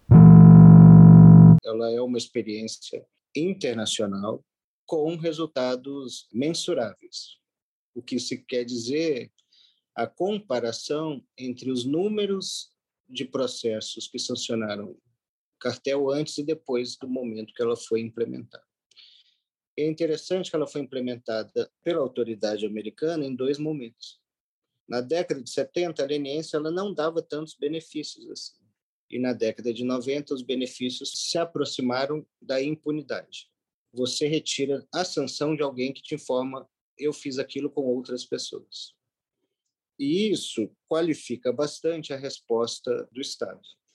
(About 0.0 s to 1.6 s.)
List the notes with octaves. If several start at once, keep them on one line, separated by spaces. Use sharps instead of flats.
A#2 E3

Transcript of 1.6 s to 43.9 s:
Ela é uma experiência internacional com resultados mensuráveis. O que se quer dizer a comparação entre os números de processos que sancionaram cartel antes e depois do momento que ela foi implementada. É interessante que ela foi implementada pela autoridade americana em dois momentos. Na década de 70, a leniência ela não dava tantos benefícios assim. E na década de 90, os benefícios se aproximaram da impunidade. Você retira a sanção de alguém que te informa eu fiz aquilo com outras pessoas. E isso qualifica bastante a resposta do Estado,